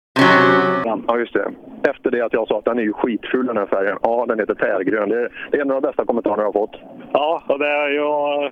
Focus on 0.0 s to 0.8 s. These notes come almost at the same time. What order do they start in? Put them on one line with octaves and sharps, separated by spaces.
C3 C#4 F#3